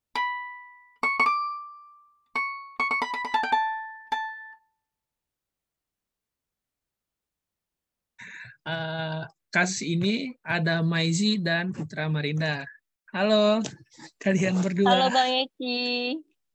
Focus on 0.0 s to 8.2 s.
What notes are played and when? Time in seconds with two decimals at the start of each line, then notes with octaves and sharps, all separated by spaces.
0.15 B5
1.03 C#6
1.20 C#6
1.26 D6
2.35 C#6
2.80 C#6
2.91 C#6
3.02 B5
3.14 B5
3.25 B5
3.34 A5
3.43 G5
3.52 A5
4.12 A5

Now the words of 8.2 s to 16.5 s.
uh, kasus ini ada Maizi dan Putra Marinda. Halo, kalian berdua. Halo Bang Eki.